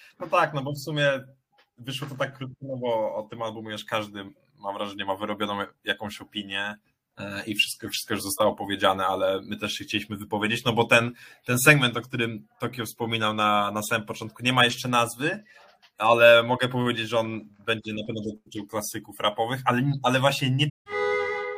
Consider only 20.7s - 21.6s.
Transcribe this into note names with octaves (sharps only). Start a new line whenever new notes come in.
G#4 B4